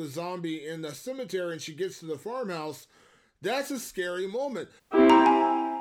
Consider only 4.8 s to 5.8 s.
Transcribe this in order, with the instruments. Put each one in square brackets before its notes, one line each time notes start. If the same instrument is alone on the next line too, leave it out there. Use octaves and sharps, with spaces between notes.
[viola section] C4 E4 G4
[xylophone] A#5
G#5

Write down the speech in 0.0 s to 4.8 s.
the zombie in the cemetery and she gets to the farmhouse, that's a scary moment.